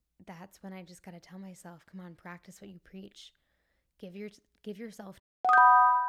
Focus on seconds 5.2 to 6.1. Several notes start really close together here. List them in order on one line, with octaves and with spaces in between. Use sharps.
F#5 D#6 G6 B5